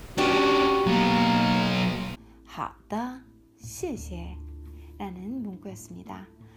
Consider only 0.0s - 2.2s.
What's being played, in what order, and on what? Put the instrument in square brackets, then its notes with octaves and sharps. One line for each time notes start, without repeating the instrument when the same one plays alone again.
[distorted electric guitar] C#4 D4 [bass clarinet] F#4 [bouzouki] G4 B4
[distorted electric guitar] F#3 B3 [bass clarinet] A#3